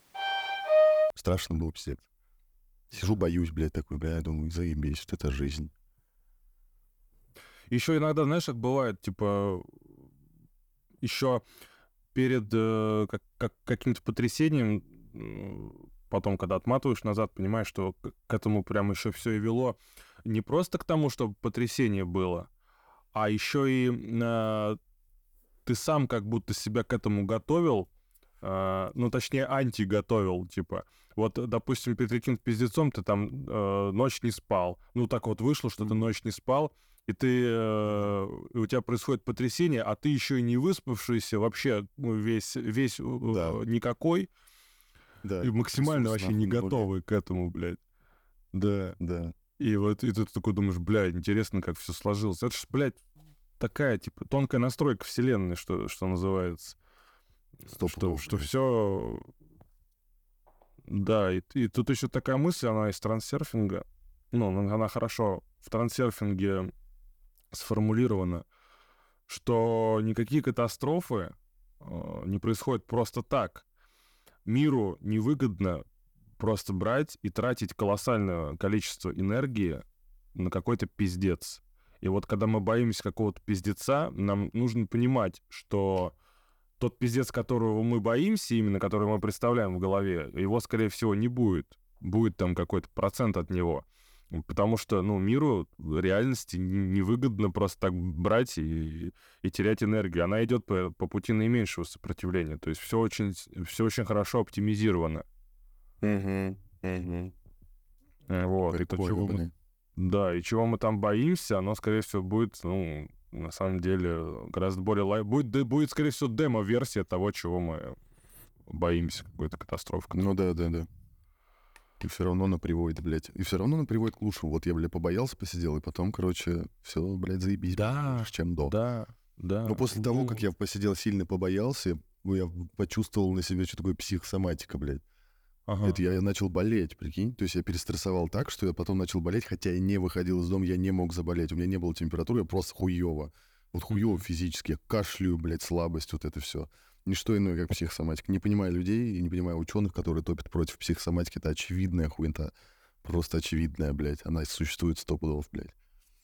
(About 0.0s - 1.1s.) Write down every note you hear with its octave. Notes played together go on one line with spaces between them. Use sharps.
G5
D#5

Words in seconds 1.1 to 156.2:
Страшно было, пиздец. Сижу, боюсь, блядь, такой, бля, думаю, заебись, вот это жизнь. Еще иногда, знаешь, как бывает, типа, еще перед э, как, как- каким-то потрясением, потом, когда отматываешь назад, понимаешь, что к, к этому прям еще все и вело не просто к тому, чтобы потрясение было, а еще и э, ты сам как будто себя к этому готовил, э, ну, точнее, антиготовил, типа. Вот, допустим, перед каким-то пиздецом ты там э, ночь не спал. Ну, так вот вышло, что ты ночь не спал, и ты, э, у тебя происходит потрясение, а ты еще и не выспавшийся, вообще ну, весь, весь э, Да. никакой, Да. и максимально вообще не готовый к этому, блядь. Да. Да. И вот и ты такой думаешь, блядь, интересно, как все сложилось. Это ж, блядь, такая, типа, тонкая настройка вселенной, что, что называется. Стоп, что, что все Да, и, и тут еще такая мысль, она из трансерфинга. Ну, она она хорошо в трансерфинге сформулирована, что никакие катастрофы э, не происходят просто так. Миру невыгодно просто брать и тратить колоссальное количество энергии на какой-то пиздец. И вот когда мы боимся какого-то пиздеца, нам нужно понимать, что тот пиздец, которого мы боимся, именно который мы представляем в голове, его, скорее всего, не будет. Будет там какой-то процент от него. Потому что, ну, миру реальности не- невыгодно просто так брать и, и терять энергию. Она идет по, по пути наименьшего сопротивления. То есть все очень, все очень хорошо оптимизировано. Угу, угу. Э, Вот. И то, чего мы- да, и чего мы там боимся, оно, скорее всего, будет, ну, на самом деле, гораздо более лай... Будет, да, будет скорее всего, демо-версия того, чего мы боимся, какой-то катастрофы. Ну да, да, да. И все равно она приводит, блядь. И все равно она приводит к лучшему. Вот я, блядь, побоялся, посидел, и потом, короче, все, блядь, заебись. Да, чем до. Да, да. Но после того, Ну, как я посидел, сильно побоялся, ну, я почувствовал на себе, что такое психосоматика, блядь. ага. Это я, я начал болеть, прикинь. То есть я перестрессовал так, что я потом начал болеть, хотя я не выходил из дома, я не мог заболеть. У меня не было температуры, я просто хуево. Вот хуево физически. Я кашляю, блядь, слабость, вот это все. Ничто иное, как психосоматика. Не понимаю людей и не понимаю ученых, которые топят против психосоматики. Это очевидная хуйня. Просто очевидная, блядь. Она существует сто пудов, блядь.